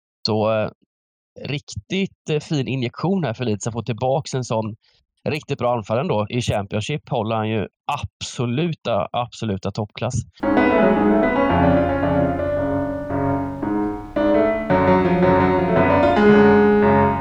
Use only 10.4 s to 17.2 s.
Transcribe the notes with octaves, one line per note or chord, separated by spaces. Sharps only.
G#2 C#4
B3
A3
G#3
F#3
G#2 G#3
A3
B3
C#4
F2 C#3 F4
D4
F4
C#4
F2 C#3 D4
F4
D4
F#2 C#3
F#2 C#3
G#2
G#2 D4
A3
F#2 D3 F#3
F#3
F3
F#2 D3 F#3
F#3
F3
A3
F#2 D3 B3
D4
F4
G#3
F#2 D3
F#2 C#3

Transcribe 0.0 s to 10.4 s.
Så eh, riktigt eh, fin injektion här för Leeds att få tillbaka en sån riktigt bra anfallare då. I Championship håller han ju absoluta, absoluta toppklass.